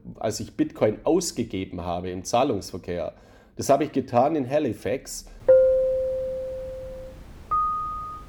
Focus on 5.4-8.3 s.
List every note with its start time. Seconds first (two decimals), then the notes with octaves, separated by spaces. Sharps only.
5.49 C5
7.51 D#6